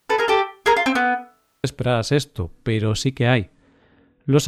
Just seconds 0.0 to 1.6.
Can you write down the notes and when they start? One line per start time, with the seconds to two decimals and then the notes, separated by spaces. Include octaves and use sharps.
0.10 A4 B4
0.18 G#4 A#4
0.28 G4 A4
0.66 G#4 A#4
0.77 F4
0.86 C4
0.95 B3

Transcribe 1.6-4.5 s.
esperaras esto, pero sí que hay. Los